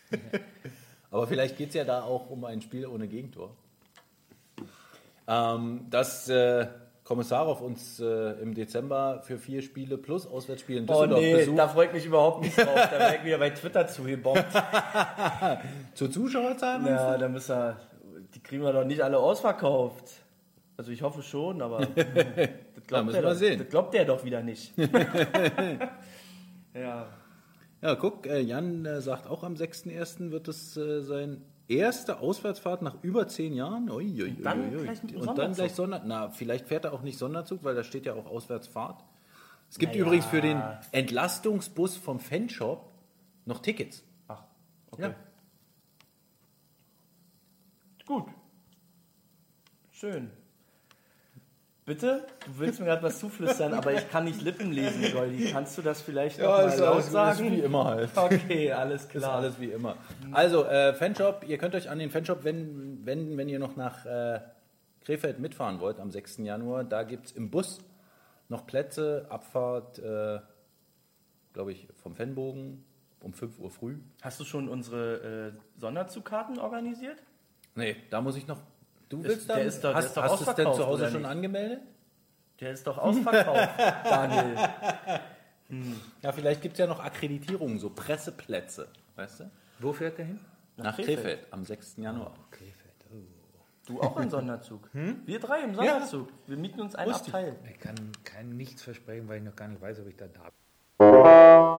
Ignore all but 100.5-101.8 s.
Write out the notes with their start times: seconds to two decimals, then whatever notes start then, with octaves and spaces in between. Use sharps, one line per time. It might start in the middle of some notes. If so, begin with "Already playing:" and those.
101.00 G#2
101.12 C3
101.24 E3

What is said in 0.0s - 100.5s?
Aber vielleicht geht es ja da auch um ein Spiel ohne Gegentor. Ähm, dass äh, Kommissarov uns äh, im Dezember für vier Spiele plus Auswärtsspiele in Oh Düsseldorf nee, besucht. da freue ich mich überhaupt nicht drauf. Da werde ich wieder bei Twitter zugebombt. Zur Zuschauerzahl? Ja, da müssen wir, die kriegen wir doch nicht alle ausverkauft. Also ich hoffe schon, aber das glaubt, der wir doch, das glaubt der doch wieder nicht. ja. Ja, guck, äh, Jan äh, sagt auch am 6.1. wird es äh, sein erste Auswärtsfahrt nach über zehn Jahren. Ui, ui, ui, dann ui, gleich mit Und dann Sonderzug. gleich Sonder... Na, vielleicht fährt er auch nicht Sonderzug, weil da steht ja auch Auswärtsfahrt. Es gibt Naja. übrigens für den Entlastungsbus vom Fanshop noch Tickets. Ach, okay. Ja. Gut. Schön. Bitte? Du willst mir gerade was zuflüstern, aber ich kann nicht Lippen lesen, Goldi. Kannst du das vielleicht noch mal laut sagen? immer halt. Okay, alles Ist klar. alles wie immer. Also, äh, Fanshop, ihr könnt euch an den Fanshop wenden, wenn, wenn ihr noch nach äh, Krefeld mitfahren wollt am 6. Januar. Da gibt es im Bus noch Plätze, Abfahrt, äh, glaube ich, vom Fanbogen um 5 Uhr früh. Hast du schon unsere äh, Sonderzugkarten organisiert? Nee, da muss ich noch. Du willst der da, ist doch- der hast, ist doch hast du es denn zu Hause schon angemeldet? Der ist doch ausverkauft, Daniel. Ja, vielleicht gibt es ja noch Akkreditierungen, so Presseplätze, weißt du? Wo fährt der hin? Nach, Krefeld. Krefeld. am 6. Januar. Krefeld. Oh. Du auch im Sonderzug. Wir drei im Sonderzug. Wir mieten uns ein Abteil. Ich kann, kann nichts versprechen, weil ich noch gar nicht weiß, ob ich da da